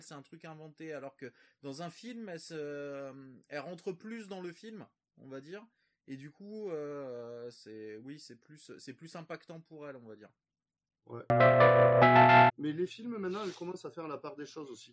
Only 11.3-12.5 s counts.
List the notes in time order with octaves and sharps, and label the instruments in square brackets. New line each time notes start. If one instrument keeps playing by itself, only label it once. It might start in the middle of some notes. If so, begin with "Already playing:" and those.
Already playing: [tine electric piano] B2 D5 F5
C5 E5
B4 D5
B2 E5 G#5
F5 A5
F5 A5